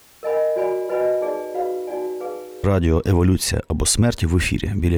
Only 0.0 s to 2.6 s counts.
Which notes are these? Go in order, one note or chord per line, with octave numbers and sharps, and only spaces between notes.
A#4 D#5 G#5 B5
F#4 D5 G#5 B5
F#4 B4 D#5 G#5 B5
D#4 G#4 D5
F#4 B4 F5 B5
D#4 F#4 D5 G#5
D#4 G#4 B4 F5